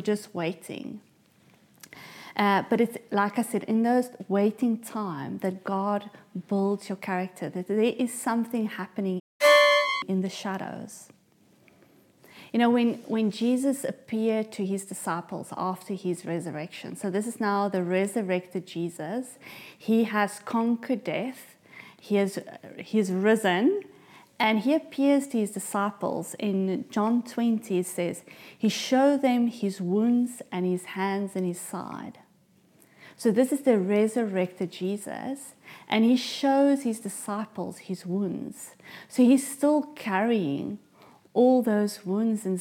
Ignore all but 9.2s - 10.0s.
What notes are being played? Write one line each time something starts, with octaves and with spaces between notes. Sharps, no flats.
D5 C6 C#6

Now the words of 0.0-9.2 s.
just waiting. Uh, but it's like I said, in those waiting time that God builds your character, that there is something happening